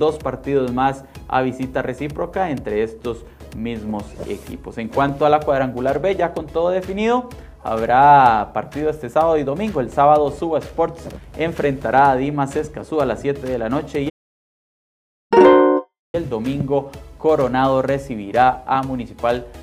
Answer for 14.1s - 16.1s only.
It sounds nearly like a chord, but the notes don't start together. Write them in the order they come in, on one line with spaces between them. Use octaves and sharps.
A#4 F#4 D4 C5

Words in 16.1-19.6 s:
el domingo Coronado recibirá a Municipal